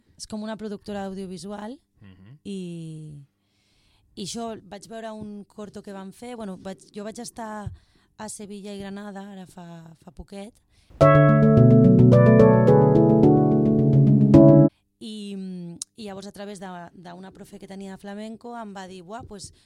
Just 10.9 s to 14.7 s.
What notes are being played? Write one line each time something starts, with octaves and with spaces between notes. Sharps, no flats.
D3 C#5 E5
D3
A3
A3
B2
A3
F#3
B2
B2 B4 D5
A3
F#3 A4 C#5
B2
D3 G#4 B4
D3
A3 E4 G#4
A3
D3 D4 F#4
D3
A3
A3
C#3
C#3
G#3
G#3
D3 C#4 E4
D3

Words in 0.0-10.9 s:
és com una productora audiovisual Uh -huh. i, i això vaig veure un corto que van fer, bueno, vaig, jo vaig estar a Sevilla i Granada ara fa, fa poquet